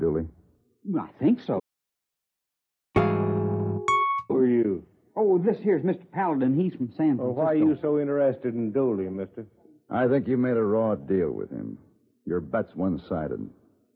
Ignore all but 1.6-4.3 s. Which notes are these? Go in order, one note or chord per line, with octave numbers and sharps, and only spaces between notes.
G#2 E3 G3 F#4 G#4 F5
C#6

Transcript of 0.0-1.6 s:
Dooley? I think so.